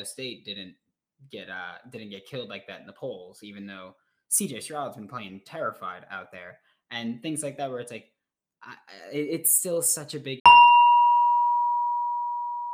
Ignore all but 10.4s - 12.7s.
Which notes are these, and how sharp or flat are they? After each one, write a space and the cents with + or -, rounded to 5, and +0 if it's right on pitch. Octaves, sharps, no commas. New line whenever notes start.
B5 -45